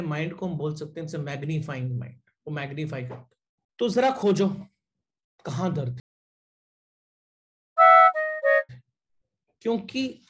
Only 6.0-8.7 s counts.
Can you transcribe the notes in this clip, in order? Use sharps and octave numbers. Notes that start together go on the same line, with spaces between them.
E5 F#5 E6
D#5
C#5 D#5